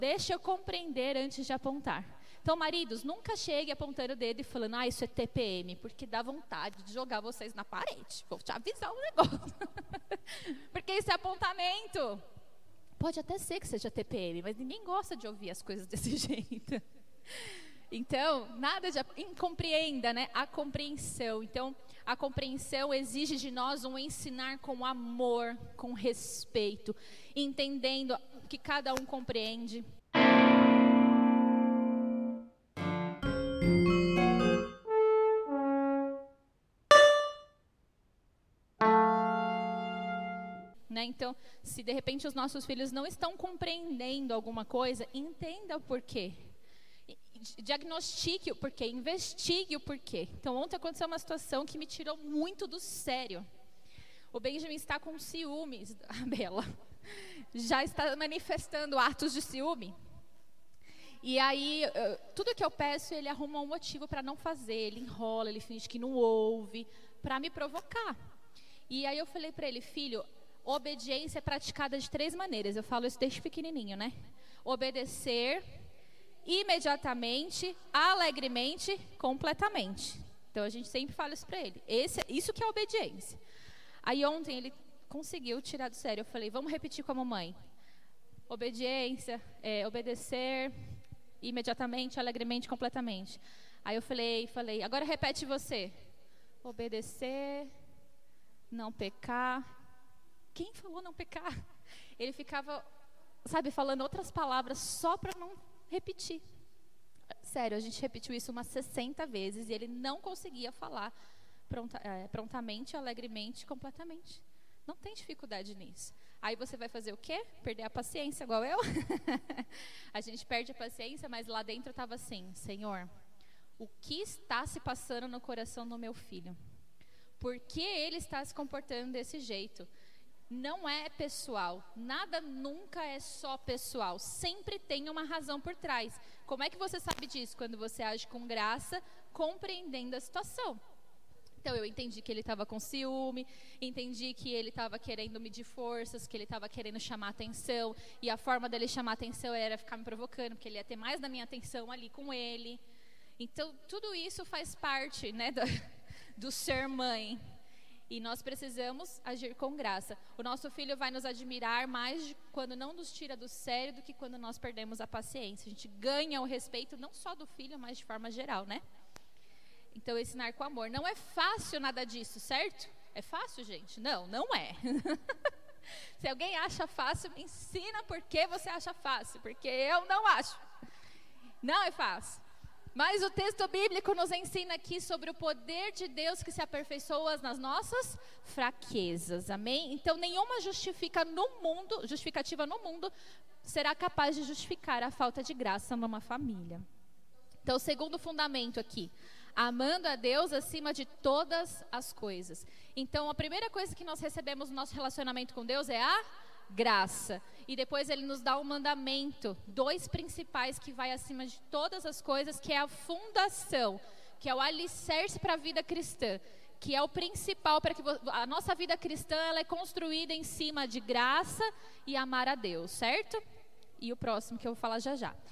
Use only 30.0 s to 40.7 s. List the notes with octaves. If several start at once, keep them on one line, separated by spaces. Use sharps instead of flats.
A#3 C4 D4 E4
D3 F3 D4
D1 C#3 C#4 C5 F6
F#1 G#2 C#3 F3 C7
D1 G3 C#6 E6
A#3 F4 C#5 F#5
F#3 G#4 C5 D#6 G6
A4
C#4
D5
F#3 A3 G#4 F5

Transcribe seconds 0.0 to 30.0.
Deixa eu compreender antes de apontar. Então, maridos, nunca chegue apontando o dedo e falando, ah, isso é TPM, porque dá vontade de jogar vocês na parede. Vou te avisar um negócio. porque isso é apontamento. Pode até ser que seja TPM, mas ninguém gosta de ouvir as coisas desse jeito. Então, nada de compreenda, né? A compreensão. Então, a compreensão exige de nós um ensinar com amor, com respeito, entendendo que cada um compreende,